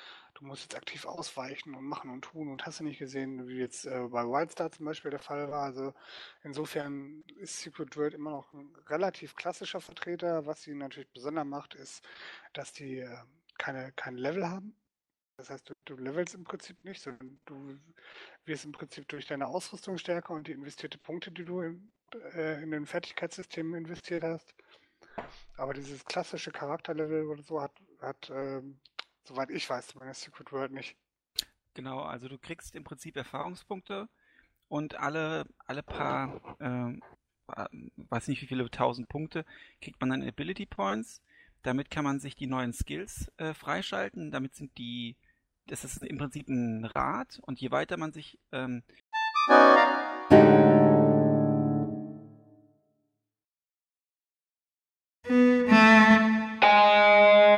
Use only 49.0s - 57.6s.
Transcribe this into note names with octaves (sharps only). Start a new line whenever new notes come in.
A5
D6 D#6
B3 C#4 D#4 F#4 D5 G#5
D5 F5 A#5
A2 D3 G#3 D#4 F#4 G4
B3
A3
D#5 G#5